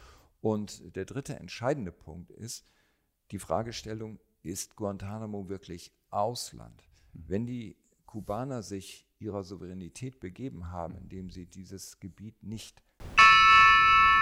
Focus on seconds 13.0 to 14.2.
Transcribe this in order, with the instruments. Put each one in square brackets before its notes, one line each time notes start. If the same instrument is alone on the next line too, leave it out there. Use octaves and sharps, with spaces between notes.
[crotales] C#6 E6 A6 C#7 E7